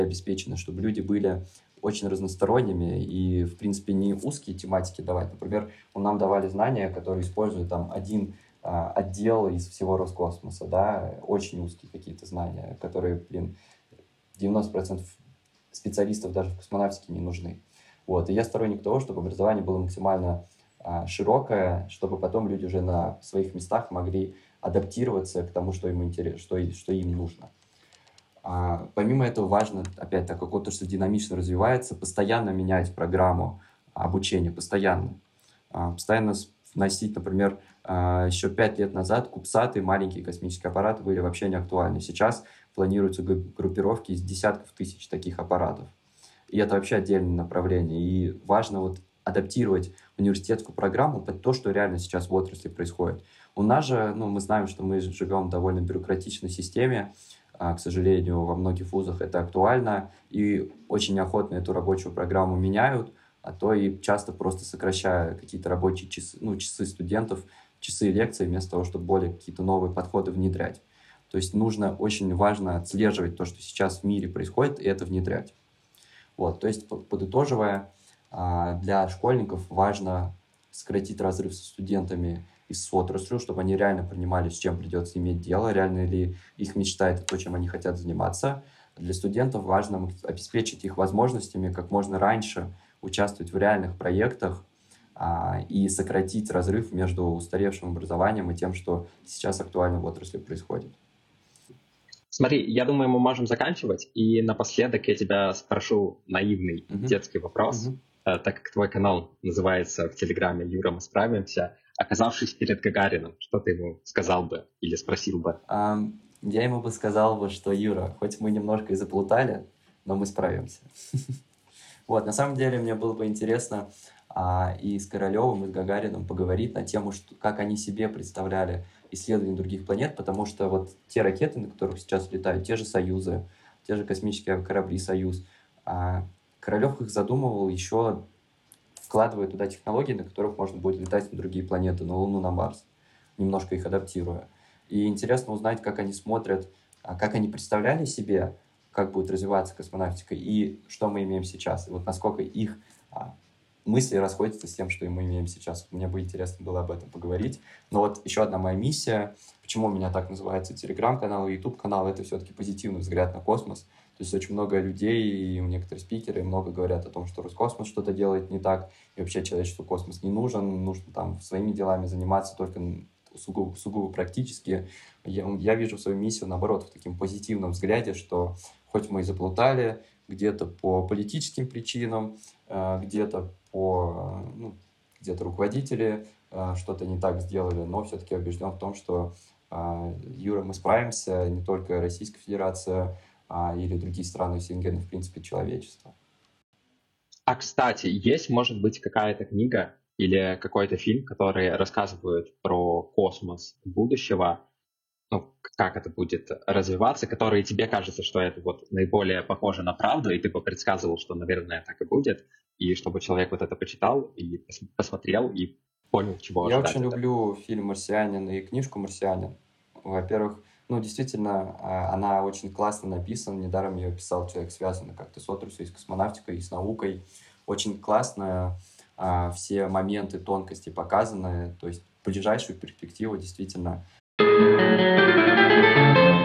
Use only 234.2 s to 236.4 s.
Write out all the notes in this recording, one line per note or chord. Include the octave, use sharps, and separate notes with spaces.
A2 G#4
A2
F#3
F#3
A2 G4
F4
A2 E4
F4
A2 G4
G#4
A2
A4
C#3 A4
F2 C5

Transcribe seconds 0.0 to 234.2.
обеспечены, чтобы люди были очень разносторонними и, в принципе, не узкие тематики давать. Например, нам давали знания, которые используют там один а, отдел из всего Роскосмоса, да, очень узкие какие-то знания, которые, блин, 90% специалистов даже в космонавтике не нужны. Вот. И я сторонник того, чтобы образование было максимально а, широкое, чтобы потом люди уже на своих местах могли адаптироваться к тому, что им, интерес, что, что им нужно. А, помимо этого важно, опять так как отрасль динамично развивается, постоянно менять программу обучения, постоянно. А, постоянно вносить, например, а, еще пять лет назад кубсаты, маленькие космические аппараты были вообще не актуальны. Сейчас планируются группировки из десятков тысяч таких аппаратов. И это вообще отдельное направление. И важно вот адаптировать университетскую программу под то, что реально сейчас в отрасли происходит. У нас же, ну, мы знаем, что мы живем в довольно бюрократичной системе, а, к сожалению, во многих вузах это актуально, и очень неохотно эту рабочую программу меняют, а то и часто просто сокращая какие-то рабочие часы, ну, часы студентов, часы лекций, вместо того, чтобы более какие-то новые подходы внедрять. То есть нужно очень важно отслеживать то, что сейчас в мире происходит, и это внедрять. Вот, то есть, подытоживая, а, для школьников важно сократить разрыв со студентами из отраслью, чтобы они реально понимали, с чем придется иметь дело, реально ли их мечта— это то, чем они хотят заниматься. Для студентов важно обеспечить их возможностями как можно раньше участвовать в реальных проектах а, и сократить разрыв между устаревшим образованием и тем, что сейчас актуально в отрасли происходит. Смотри, я думаю, мы можем заканчивать. И напоследок я тебя спрошу наивный uh-huh. детский вопрос. Uh-huh. Так как твой канал называется в Телеграме «Юра, мы справимся», оказавшись перед Гагарином, что ты ему сказал бы или спросил бы? Я ему бы сказал бы, что Юра, хоть мы немножко и заплутали, но мы справимся. Вот, на самом деле мне было бы интересно а, и с Королевым, и с Гагарином поговорить на тему, что, как они себе представляли исследование других планет, потому что вот те ракеты, на которых сейчас летают, те же Союзы, те же космические корабли Союз, а, Королев их задумывал еще вкладывая туда технологии, на которых можно будет летать на другие планеты, на Луну, на Марс, немножко их адаптируя. И интересно узнать, как они смотрят, а, как они представляли себе, как будет развиваться космонавтика и что мы имеем сейчас. И вот насколько их а, мысли расходятся с тем, что мы имеем сейчас. Мне бы интересно было об этом поговорить. Но вот еще одна моя миссия, почему у меня так называется телеграм-канал и YouTube-канал, это все-таки позитивный взгляд на космос. То есть очень много людей, и некоторые спикеры много говорят о том, что Роскосмос что-то делает не так, и вообще человечеству космос не нужен, нужно там своими делами заниматься только сугубо, сугубо практически. Я, я вижу свою миссию, наоборот, в таком позитивном взгляде, что хоть мы и заплутали где-то по политическим причинам, э, где-то по ну, где-то руководители э, что-то не так сделали, но все-таки убежден в том, что э, Юра, мы справимся, не только Российская Федерация а, или другие страны СНГ, но в принципе человечество. А кстати, есть, может быть, какая-то книга или какой-то фильм, который рассказывает про космос будущего, ну, как это будет развиваться, который тебе кажется, что это вот наиболее похоже на правду, и ты бы предсказывал, что, наверное, так и будет, и чтобы человек вот это почитал и посмотрел и понял, чего Я очень люблю фильм «Марсианин» и книжку «Марсианин». Во-первых, ну, действительно, а, она очень классно написана. Недаром ее писал человек, связанный как-то с отраслью, с космонавтикой, и с наукой. Очень классно а, все моменты, тонкости показаны. То есть ближайшую перспективу действительно